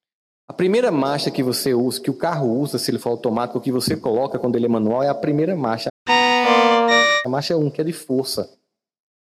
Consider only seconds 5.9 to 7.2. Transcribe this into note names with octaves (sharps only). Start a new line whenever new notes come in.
B3 A#5
A#3 D5 C6
D5 A#6